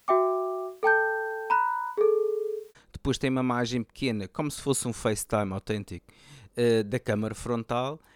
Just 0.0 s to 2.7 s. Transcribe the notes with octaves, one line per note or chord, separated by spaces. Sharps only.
F#4 E5 G5 D6
A4 G5 A5 G6
A#5 B5 F#6
G#4 A4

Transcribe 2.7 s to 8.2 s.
depois tem uma imagem pequena, como se fosse um FaceTime autêntico, uh, da câmara frontal,